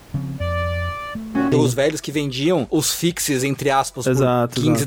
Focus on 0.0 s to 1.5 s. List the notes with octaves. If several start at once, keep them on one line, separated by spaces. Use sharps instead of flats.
C#3 F3 C4
F2 D5
A3
A#2 D#3 C#4 F#4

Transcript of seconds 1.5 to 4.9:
jogos velhos que vendiam os fixes, entre aspas, Exato, por 15 exato.